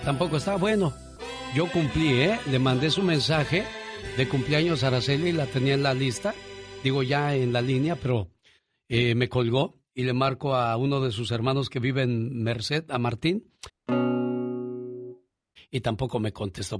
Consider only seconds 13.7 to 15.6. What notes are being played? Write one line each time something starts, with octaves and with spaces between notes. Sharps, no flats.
B2 C#4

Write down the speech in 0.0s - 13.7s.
Tampoco está. Bueno, yo cumplí, ¿eh? Le mandé su mensaje de cumpleaños a Araceli, la tenía en la lista. Digo ya en la línea, pero eh, me colgó y le marco a uno de sus hermanos que vive en Merced, a Martín,